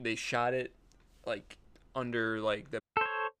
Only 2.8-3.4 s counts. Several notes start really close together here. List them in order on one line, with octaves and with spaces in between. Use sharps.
A4 C5 C#5